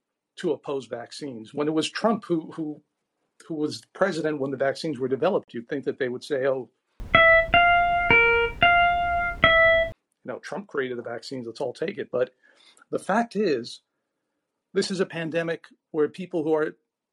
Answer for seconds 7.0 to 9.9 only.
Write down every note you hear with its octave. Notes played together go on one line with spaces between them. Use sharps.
E5
F5
A#4
F5
E5